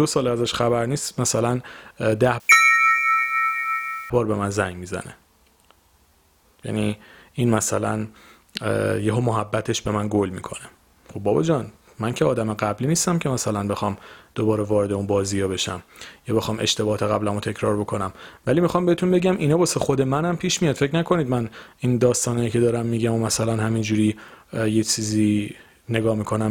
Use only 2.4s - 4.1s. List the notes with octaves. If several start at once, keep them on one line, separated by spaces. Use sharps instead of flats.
E6 A#6 C#7 D7